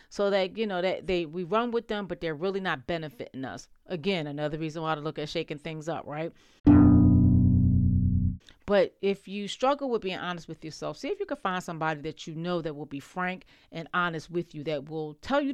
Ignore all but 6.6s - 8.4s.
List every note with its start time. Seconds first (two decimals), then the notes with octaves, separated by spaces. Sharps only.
6.67 E1 F#2 B2 D4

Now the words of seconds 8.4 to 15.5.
But if you struggle with being honest with yourself, see if you can find somebody that you know that will be frank and honest with you, that will tell you